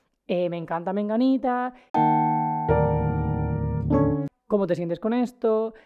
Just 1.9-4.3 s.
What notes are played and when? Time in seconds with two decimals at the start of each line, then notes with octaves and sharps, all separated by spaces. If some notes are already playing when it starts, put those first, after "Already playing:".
1.94 D#3 A#3 D#4 F#5 G5 A5
2.69 D1 D#2 A#4 D5
3.90 D3 C#4 D4 A4 C#5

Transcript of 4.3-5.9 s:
¿cómo te sientes con esto?